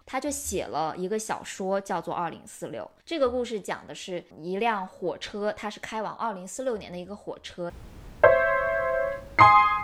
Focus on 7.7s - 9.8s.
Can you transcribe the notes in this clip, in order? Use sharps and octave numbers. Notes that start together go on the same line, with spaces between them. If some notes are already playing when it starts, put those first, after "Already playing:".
C5 C#5 E5
G#5 C6 D#6 C7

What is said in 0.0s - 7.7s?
他就写了一个小说，叫做《二零四六》。这个故事讲的是一辆火车，它是开往二零四六年的一个火车。